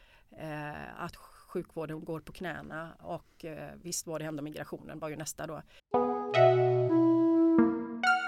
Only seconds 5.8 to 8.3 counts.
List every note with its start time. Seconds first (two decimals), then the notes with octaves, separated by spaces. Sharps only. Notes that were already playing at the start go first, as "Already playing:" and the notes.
5.94 B3 G#4
6.34 B2 D#5 E5 F#5
6.89 E4
7.58 A#3
8.03 F#5 F6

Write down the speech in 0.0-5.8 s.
eh, att sjukvården går på knäna och eh, visst var det ändå migrationen var ju nästa då.